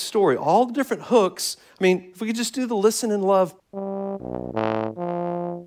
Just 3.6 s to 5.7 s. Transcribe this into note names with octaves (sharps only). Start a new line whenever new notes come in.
G3
B1
A2
F3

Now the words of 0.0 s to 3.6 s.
story all the different hooks. I mean, if we could just do the listen and love